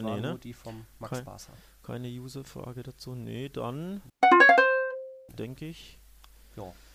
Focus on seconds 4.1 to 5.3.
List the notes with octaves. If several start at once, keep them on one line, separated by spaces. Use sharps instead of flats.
F#5
F4
C#5
F5
C5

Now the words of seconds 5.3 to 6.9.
denke ich. Ja.